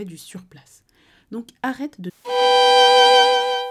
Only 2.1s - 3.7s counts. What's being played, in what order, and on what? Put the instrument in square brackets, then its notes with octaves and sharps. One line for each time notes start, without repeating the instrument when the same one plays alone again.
[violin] B4 G5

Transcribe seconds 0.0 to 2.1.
du surplace. Donc arrête de